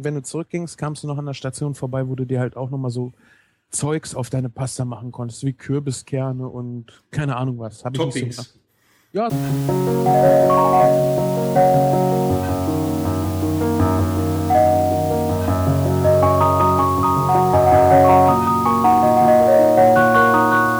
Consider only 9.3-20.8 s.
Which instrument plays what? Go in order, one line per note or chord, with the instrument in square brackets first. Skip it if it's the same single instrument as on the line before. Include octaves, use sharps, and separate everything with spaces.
[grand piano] C#3
C#3
F#3
A#3
[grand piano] C#3 [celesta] F#5
[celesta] D#5
[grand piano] C#3 [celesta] C#5
[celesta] D#5
[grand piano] F#3
[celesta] C#6
A#5
[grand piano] A#3 [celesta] G#5
[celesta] F#5
[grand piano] C#3 [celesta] D#5
[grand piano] C#3
F#3
A#3
[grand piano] C#3 [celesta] C#5 F#5
[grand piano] C#3
F#3
A#3
F#2
F#2
D#3
A#3
F#2
F#2
D#3
A#3
F#2
F#2
D#3
A#3
[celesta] F#5
[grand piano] F#2 [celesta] D#5
[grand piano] F#2
D#3
A#3
F#2
F#2
C#3
F#3
[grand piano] F#2 [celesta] D#5
[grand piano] F#2 [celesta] G#5 C#6
[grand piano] C#3 [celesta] A#5 D#6
[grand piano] F#3 [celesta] A#5 D#6
[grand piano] F#2 [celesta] G#5 C#6
[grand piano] F#2
[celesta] A#5 D#6
[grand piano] C#3
[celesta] F#5 A#5
[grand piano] F#3
[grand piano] F#2 [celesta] D#5 G#5
[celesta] F#5
[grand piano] F#2 [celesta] D#5
[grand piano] C#3 [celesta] C#5 F#5
[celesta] C#6
[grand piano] F#3 [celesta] F#5 A#5
[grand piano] A#2 [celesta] A#5 D#6
[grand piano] A#2 [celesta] A#5 D#6
[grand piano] A#3 [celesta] G#5 C#6
[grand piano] D#4 [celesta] F#5 A#5
[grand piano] A#2 [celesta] D#5
[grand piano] A#2 [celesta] F#5
[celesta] D#5
[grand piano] A#3
[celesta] C#5
D#5
[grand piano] D#4
[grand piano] A#2 [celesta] C#5 F#5
[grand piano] A#2 [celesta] C#6 F#6
[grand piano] A#3 [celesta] C#6 F#6
[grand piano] D#4 [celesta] A#5 D#6
[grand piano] A#2 [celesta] C#6 F#6